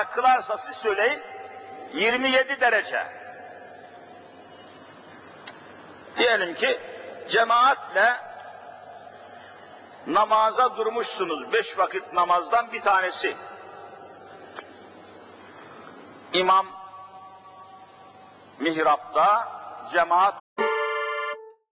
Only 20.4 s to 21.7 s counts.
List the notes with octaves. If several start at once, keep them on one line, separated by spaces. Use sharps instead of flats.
A4 A#4 D5 C6 F6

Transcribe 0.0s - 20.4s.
kılarsa siz söyleyin, 27 derece. Diyelim ki cemaatle namaza durmuşsunuz. Beş vakit namazdan bir tanesi. İmam mihrapta, cemaat